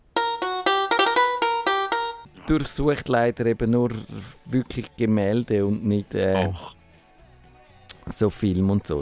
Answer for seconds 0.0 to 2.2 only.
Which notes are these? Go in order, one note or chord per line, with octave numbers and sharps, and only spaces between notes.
A#4
F#4
G4
A#4
G4
A#4
B4
A#4
G4
A#4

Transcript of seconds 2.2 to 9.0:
durchsucht leider eben nur wirklich Gemälde und nicht äh, so Film und so.